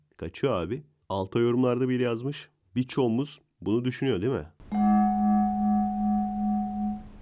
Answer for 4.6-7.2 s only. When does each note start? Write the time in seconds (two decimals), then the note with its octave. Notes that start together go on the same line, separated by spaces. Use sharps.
4.72 G#3 F#5